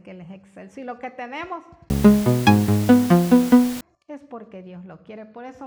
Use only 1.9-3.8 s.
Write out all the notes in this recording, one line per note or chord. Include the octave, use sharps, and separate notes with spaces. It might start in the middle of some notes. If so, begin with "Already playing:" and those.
Already playing: C#2
G#3
B2
G#2 G#5
G#2
B3
F3
B3
B3